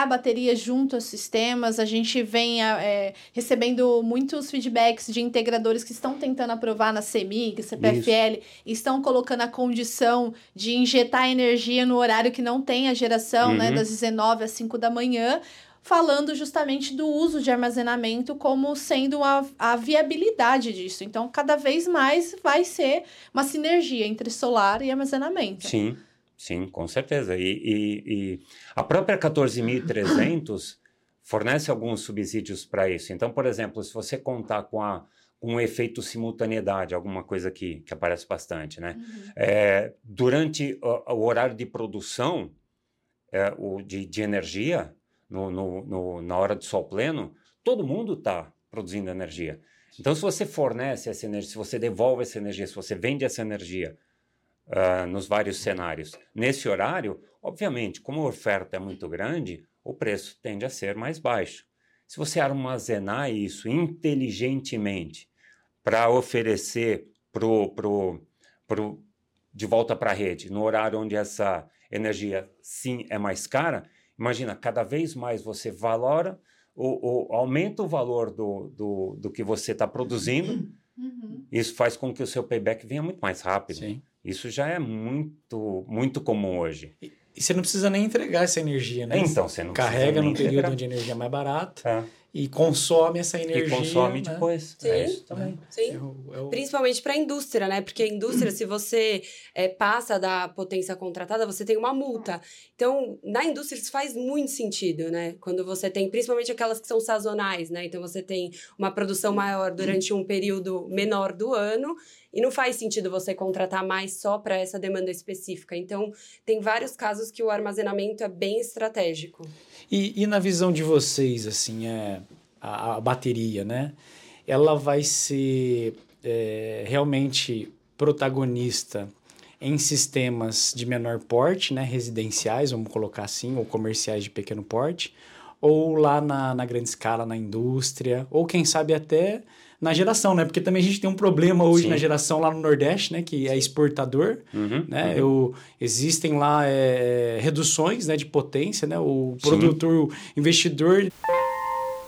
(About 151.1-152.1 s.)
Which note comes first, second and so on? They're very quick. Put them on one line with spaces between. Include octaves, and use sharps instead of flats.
A5 C5 C6 A#5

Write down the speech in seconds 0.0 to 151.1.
a bateria junto aos sistemas. A gente vem é, recebendo muitos feedbacks de integradores que estão tentando aprovar na CEMIG, CPFL, Isso. estão colocando a condição de injetar energia no horário que não tem a geração, né, uhum. né? Das 19 9 às 5 da manhã, falando justamente do uso de armazenamento como sendo a, a viabilidade disso. Então, cada vez mais vai ser uma sinergia entre solar e armazenamento. Sim, sim, com certeza. E, e, e a própria 14.300 fornece alguns subsídios para isso. Então, por exemplo, se você contar com a um efeito simultaneidade, alguma coisa que, que aparece bastante, né? Uhum. É, durante o, o, horário de produção, é, o, de, de energia, no, no, no, na hora do sol pleno, todo mundo está produzindo energia. Então, se você fornece essa energia, se você devolve essa energia, se você vende essa energia uh, nos vários cenários, nesse horário, obviamente, como a oferta é muito grande, o preço tende a ser mais baixo. Se você armazenar isso inteligentemente para oferecer pro, pro, pro, de volta para a rede, no horário onde essa energia sim é mais cara, imagina, cada vez mais você valora, o, o aumenta o valor do, do, do que você está produzindo, uhum. isso faz com que o seu payback venha muito mais rápido. Sim. Isso já é muito, muito comum hoje. E, e, você não precisa nem entregar essa energia, né? Então, você não Carrega num período onde a energia é mais barata. É e consome essa energia. E consome né? depois. Sim, é isso também. Sim. É é o... Principalmente para a indústria, né? Porque a indústria, se você é, passa da potência contratada, você tem uma multa. Então, na indústria isso faz muito sentido, né? Quando você tem, principalmente aquelas que são sazonais, né? Então, você tem uma produção maior durante um período menor do ano e não faz sentido você contratar mais só para essa demanda específica. Então, tem vários casos que o armazenamento é bem estratégico. E, e na visão de vocês, assim, é, a, a bateria, né? Ela vai ser é, realmente protagonista em sistemas de menor porte, né, residenciais, vamos colocar assim, ou comerciais de pequeno porte, ou lá na, na grande escala, na indústria, ou quem sabe até na geração, né? Porque também a gente tem um problema hoje Sim. na geração lá no Nordeste, né? Que é exportador, uhum, né? Uhum. Eu, existem lá é, reduções né, de potência, né? O Sim. produtor, o investidor